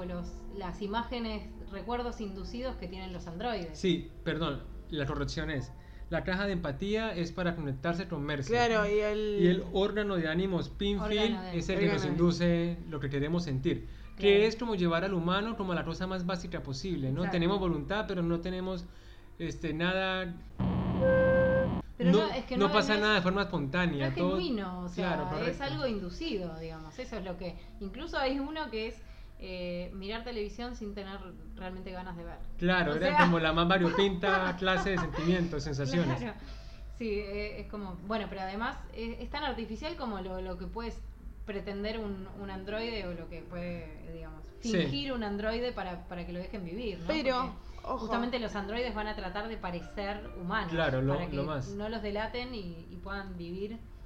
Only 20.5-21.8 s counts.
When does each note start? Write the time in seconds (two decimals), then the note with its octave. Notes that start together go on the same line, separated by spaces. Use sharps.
20.60 F1 B1
21.00 C5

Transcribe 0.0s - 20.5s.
los, las imágenes, recuerdos inducidos que tienen los androides. Sí, perdón, la corrección es, la caja de empatía es para conectarse con Mercy. Claro, y el. Y el órgano de ánimo Spinfield Órgano de- es el que nos induce lo que queremos sentir. Que es como llevar al humano como a la cosa más básica posible, ¿no? Exacto. Tenemos voluntad, pero no tenemos este nada...